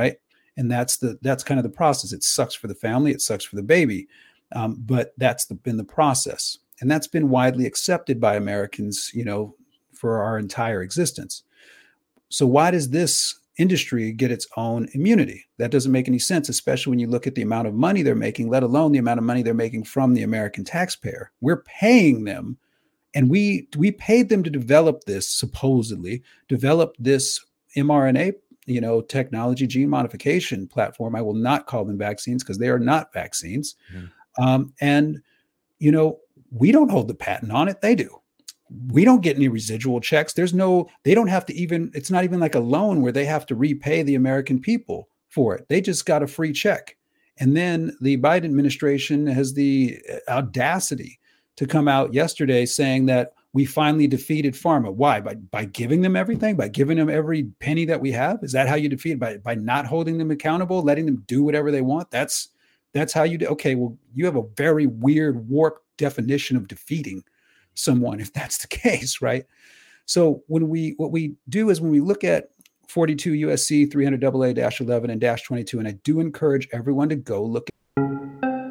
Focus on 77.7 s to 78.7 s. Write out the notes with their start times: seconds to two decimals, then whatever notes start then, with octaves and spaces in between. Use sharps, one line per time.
77.97 C#3
78.43 C4